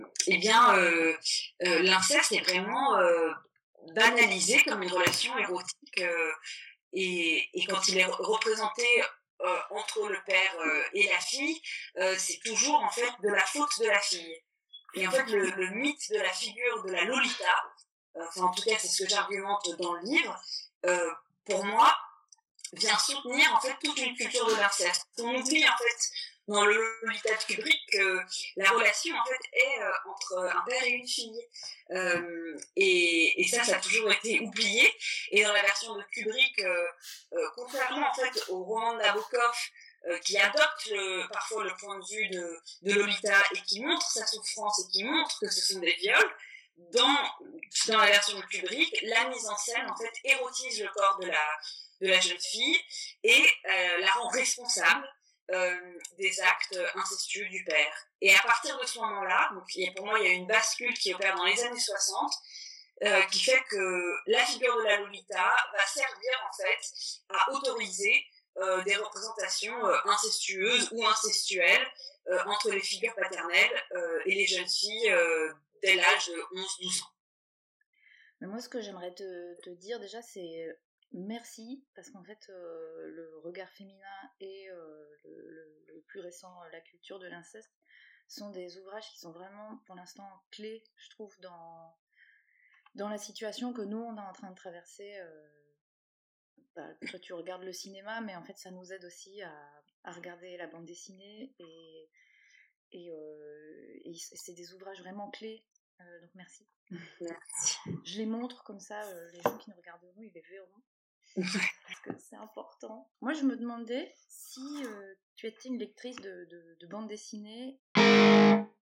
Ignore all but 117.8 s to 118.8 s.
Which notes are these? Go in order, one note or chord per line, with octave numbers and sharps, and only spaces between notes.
G#3 A#4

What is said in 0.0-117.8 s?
eh bien euh, l'inceste est vraiment banalisé comme une relation érotique, et, et quand il est représenté entre le père et la fille, c'est toujours en fait de la faute de la fille. Et en fait, le, le mythe de la figure de la Lolita, enfin en tout cas c'est ce que j'argumente dans le livre, euh, pour moi, vient soutenir en fait toute une culture de l'inceste. On oublie en fait dans le Lolita de Kubrick que la relation en fait est euh, entre un père et une fille. Euh, et, et, ça, ça a toujours été oublié. Et dans la version de Kubrick, euh, euh contrairement en fait au roman de Nabokov, qui adopte le, parfois le point de vue de, de Lolita et qui montre sa souffrance et qui montre que ce sont des viols, dans, dans la version de Kubrick, la mise en scène en fait érotise le corps de la de la jeune fille et euh, la rend responsable euh, des actes incestueux du père. Et à partir de ce moment-là, donc pour moi il y a une bascule qui opère dans les années 60, euh, qui fait que la figure de la Lolita va servir en fait à autoriser euh, des représentations euh, incestueuses ou incestuelles euh, entre les figures paternelles et les jeunes filles dès l'âge de 11-12 ans. Mais moi, ce que j'aimerais te, dire déjà, c'est euh, merci, parce qu'en fait, euh, le regard féminin et euh, le, plus récent, La culture de l'inceste, sont des ouvrages qui sont vraiment, pour l'instant, clés, je trouve, dans, dans la situation que nous, on est en train de traverser bah, toi tu regardes le cinéma, mais en fait ça nous aide aussi à, à regarder la bande dessinée et, et, euh, et c'est des ouvrages vraiment clés. Euh, donc merci. Merci. Je les montre comme ça, euh, les gens qui nous regarderont, ils les verront. Parce que c'est important. Moi, je me demandais si euh, tu étais une lectrice de, de, de bande dessinée